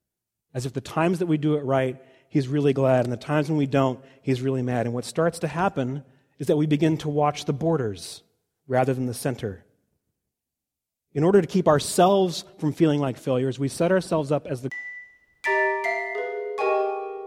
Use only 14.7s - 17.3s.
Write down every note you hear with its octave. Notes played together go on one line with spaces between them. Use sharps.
B6
G4 D#5 A#5 A6 B6 D7
E5 F5 B6 C7
G#4 B4
G4 A#4 D#5 G5 G#5 C#6